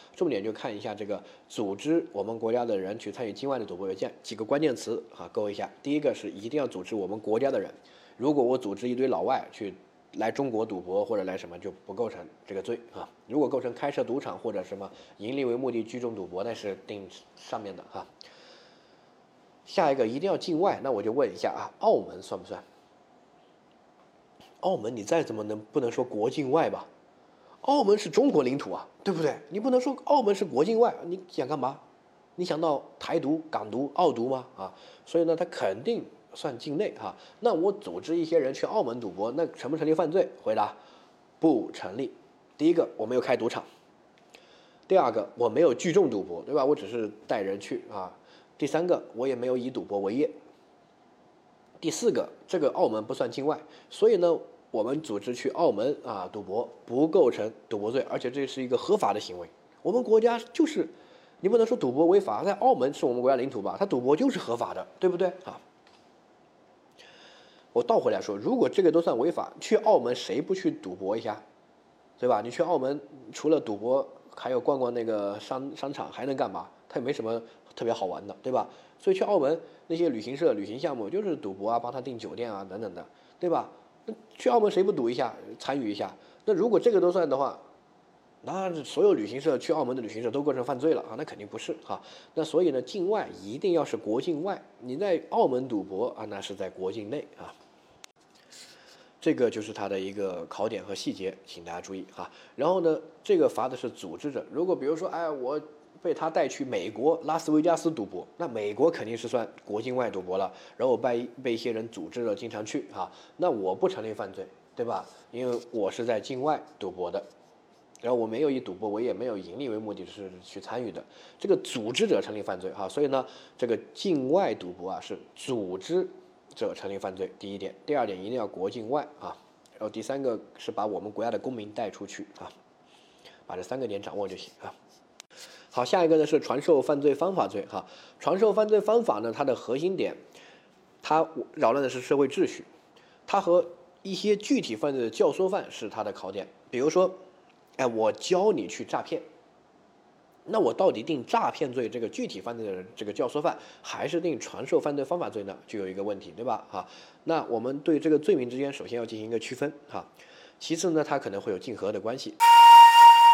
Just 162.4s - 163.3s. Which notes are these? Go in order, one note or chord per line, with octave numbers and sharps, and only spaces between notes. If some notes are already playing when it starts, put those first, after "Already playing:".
A#5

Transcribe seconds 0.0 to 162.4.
重点就看一下这个组织我们国家的人去参与境外的赌博，有几几个关键词哈，勾一下。第一个是一定要组织我们国家的人，如果我组织一堆老外去来中国赌博或者来什么，就不构成这个罪啊。如果构成开设赌场或者什么盈利为目的聚众赌博，那是定上面的哈。下一个一定要境外，那我就问一下啊，澳门算不算？澳门你再怎么能不能说国境外吧？澳门是中国领土啊，对不对？你不能说澳门是国境外，你想干嘛？你想到台独、港独、澳独吗？啊，所以呢，它肯定算境内哈。那我组织一些人去澳门赌博，那成不成立犯罪？回答不成立。第一个，我没有开赌场；第二个，我没有聚众赌博，对吧？我只是带人去啊。第三个，我也没有以赌博为业。第四个，这个澳门不算境外，所以呢，我们组织去澳门啊赌博不构成赌博罪，而且这是一个合法的行为。我们国家就是，你不能说赌博违法，在澳门是我们国家领土吧？他赌博就是合法的，对不对啊？我倒回来说，如果这个都算违法，去澳门谁不去赌博一下，对吧？你去澳门除了赌博，还有逛逛那个商商场，还能干嘛？他也没什么。特别好玩的，对吧？所以去澳门那些旅行社、旅行项目就是赌博啊，帮他订酒店啊等等的，对吧？那去澳门谁不赌一下、参与一下？那如果这个都算的话，那所有旅行社去澳门的旅行社都构成犯罪了啊？那肯定不是哈。那所以呢，境外一定要是国境外，你在澳门赌博啊，那是在国境内啊。这个就是它的一个考点和细节，请大家注意哈。然后呢，这个罚的是组织者。如果比如说，哎，我。被他带去美国拉斯维加斯赌博，那美国肯定是算国境外赌博了。然后被被一些人组织了，经常去哈，那我不成立犯罪，对吧？因为我是在境外赌博的，然后我没有以赌博我也，没有盈利为目的是去参与的。这个组织者成立犯罪哈，所以呢，这个境外赌博啊是组织者成立犯罪。第一点，第二点一定要国境外啊，然后第三个是把我们国家的公民带出去啊，把这三个点掌握就行啊。好，下一个呢是传授犯罪方法罪。哈，传授犯罪方法呢，它的核心点，它扰乱的是社会秩序，它和一些具体犯罪的教唆犯是它的考点。比如说，哎，我教你去诈骗，那我到底定诈骗罪这个具体犯罪的这个教唆犯，还是定传授犯罪方法罪呢？就有一个问题，对吧？哈，那我们对这个罪名之间首先要进行一个区分。哈，其次呢，它可能会有竞合的关系。